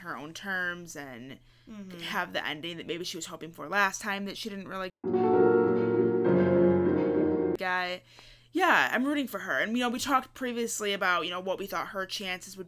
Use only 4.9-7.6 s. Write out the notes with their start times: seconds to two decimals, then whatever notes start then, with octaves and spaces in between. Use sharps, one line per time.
5.04 A#2 F#3
5.13 F#4
5.23 A4
5.33 A#2 F#3 A#4
5.64 A#2 F#3
5.94 A#2 F#3
6.24 F#2 C#3 F3 C5
6.40 C5
6.54 F#2 C#3 F3
6.85 F2 D#3 F#3 C5
7.14 F2 D#3 F#3